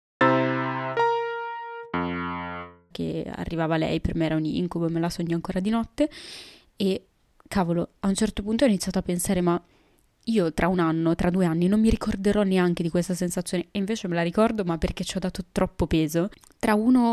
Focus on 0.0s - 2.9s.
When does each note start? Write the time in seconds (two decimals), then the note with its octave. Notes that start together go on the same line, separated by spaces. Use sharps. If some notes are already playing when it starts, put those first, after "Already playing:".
0.21 C3 E4 C5 A#5 E6 A6
0.97 A#4 A#5
1.94 F2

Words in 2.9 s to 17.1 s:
che arrivava lei per me era un incubo, me la sogno ancora di notte e cavolo, a un certo punto ho iniziato a pensare ma io tra un anno, tra due anni non mi ricorderò neanche di questa sensazione e invece me la ricordo ma perché ci ho dato troppo peso. Tra uno